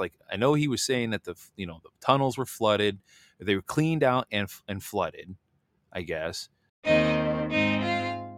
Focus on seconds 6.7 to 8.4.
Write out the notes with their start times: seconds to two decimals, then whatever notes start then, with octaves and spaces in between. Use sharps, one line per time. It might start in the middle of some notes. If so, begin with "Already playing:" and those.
6.85 D#2 D#3 C4 D#4 D#5
7.50 G#2 G#3 C4 D#4 D#5
7.82 F4 F5